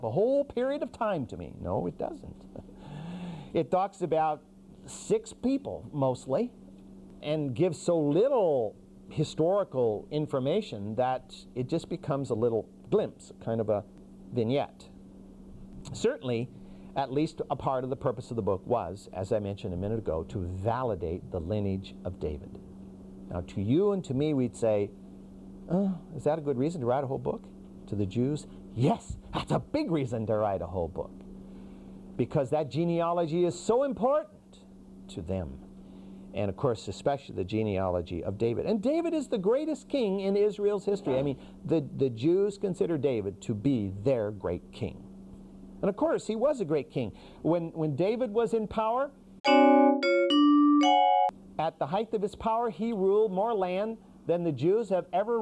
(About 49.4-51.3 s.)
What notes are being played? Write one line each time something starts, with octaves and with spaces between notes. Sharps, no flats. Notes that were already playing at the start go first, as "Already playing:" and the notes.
C4 D4 F#4 C#5 D5 G#5
F4 C#5
D4 D6
C#5 F#5 G#5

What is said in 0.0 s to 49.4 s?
a whole period of time to me. No, it doesn't. It talks about six people mostly and gives so little historical information that it just becomes a little glimpse, kind of a vignette. Certainly, at least a part of the purpose of the book was, as I mentioned a minute ago, to validate the lineage of David. Now, to you and to me, we'd say, Oh, is that a good reason to write a whole book? To the Jews, yes, that's a big reason to write a whole book. Because that genealogy is so important to them. And of course, especially the genealogy of David. And David is the greatest king in Israel's history. I mean, the, the Jews consider David to be their great king. And of course, he was a great king. When, when David was in power,